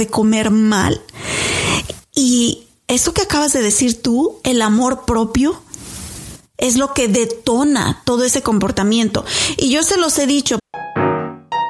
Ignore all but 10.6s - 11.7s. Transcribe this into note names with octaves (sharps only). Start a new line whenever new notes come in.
G#5
F#2 D#3 F#3 A#3
A#5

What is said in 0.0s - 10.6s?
de comer mal. Y eso que acabas de decir tú, el amor propio, es lo que detona todo ese comportamiento. Y yo se los he dicho,